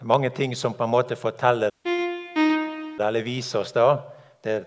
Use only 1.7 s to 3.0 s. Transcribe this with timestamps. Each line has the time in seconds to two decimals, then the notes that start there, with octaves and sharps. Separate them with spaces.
1.85 F4
2.36 D#4